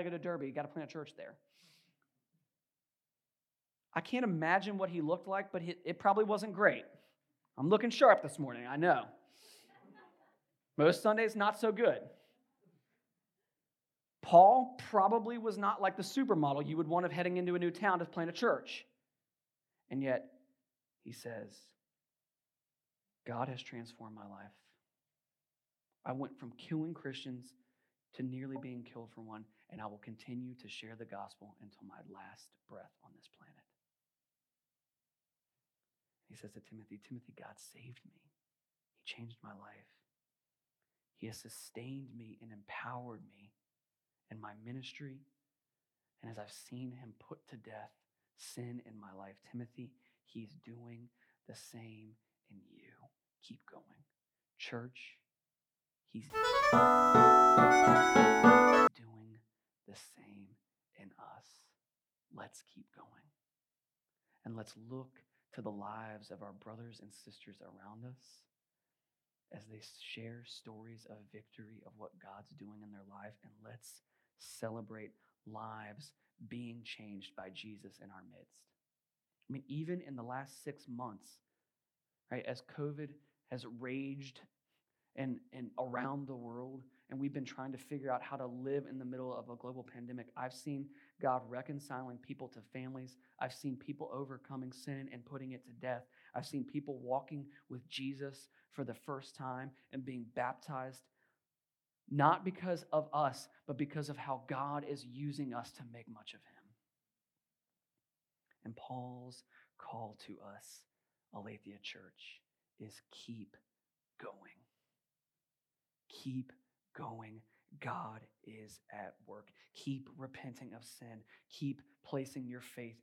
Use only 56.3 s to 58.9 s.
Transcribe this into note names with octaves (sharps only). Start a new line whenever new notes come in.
A4
B4
C#5
D5
B3 D4 E5
F#4 A4
D4 F#4
F#5
C#4 E4 E5
F#5
A3 C#4
B3 D4 F#5
D5
A4 C#5 E5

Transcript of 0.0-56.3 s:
to go to Derbe. You got to plant a church there. I can't imagine what he looked like, but it probably wasn't great. I'm looking sharp this morning, I know. Most Sundays, not so good. Paul probably was not like the supermodel you would want of heading into a new town to plant a church. And yet, he says, God has transformed my life. I went from killing Christians to nearly being killed for one, and I will continue to share the gospel until my last breath on this planet. He says to Timothy, Timothy, God saved me. He changed my life. He has sustained me and empowered me in my ministry. And as I've seen him put to death sin in my life, Timothy, He's doing the same in you. Keep going. Church, He's